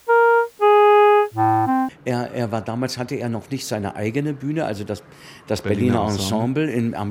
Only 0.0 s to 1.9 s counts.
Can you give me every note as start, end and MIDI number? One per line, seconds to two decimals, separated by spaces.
0.08 0.41 70
0.62 1.22 68
1.34 1.62 45
1.67 1.85 60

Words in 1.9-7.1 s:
er, er war damals hatte er noch nicht seine eigene Bühne, also das, das Berliner, Berliner Ensemble in, am